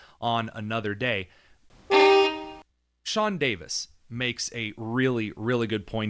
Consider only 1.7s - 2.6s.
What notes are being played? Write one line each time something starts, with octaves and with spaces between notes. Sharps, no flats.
D#4 G4